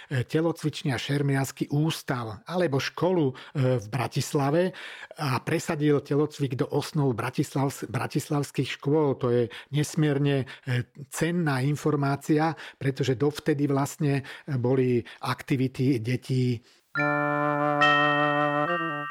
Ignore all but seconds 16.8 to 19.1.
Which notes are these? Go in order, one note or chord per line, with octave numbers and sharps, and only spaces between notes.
D3 F6 A6 D7
E6 A#6 E7 G7
F3 D6 G6 A#6 F7
E3
D3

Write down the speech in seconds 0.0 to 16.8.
telocvičný a šermiarsky ústav alebo školu e, v Bratislave a presadil telocvik do osnov bratislavských škôl. To je nesmierne e, cenná cenná informácia, pretože dovtedy vlastne boli aktivity detí